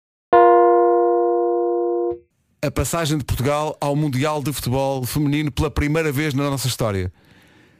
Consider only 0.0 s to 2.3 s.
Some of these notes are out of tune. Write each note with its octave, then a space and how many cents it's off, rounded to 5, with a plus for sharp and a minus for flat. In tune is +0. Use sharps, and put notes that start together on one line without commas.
F4 +0 A#4 +40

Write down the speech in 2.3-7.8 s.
a passagem de Portugal ao Mundial de Futebol Feminino pela primeira vez na nossa história.